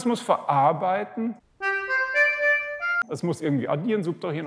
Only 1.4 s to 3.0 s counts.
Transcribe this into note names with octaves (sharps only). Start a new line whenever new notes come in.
G4
C5
D5
D5
F5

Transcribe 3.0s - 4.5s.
es muss irgendwie addieren, subtrahieren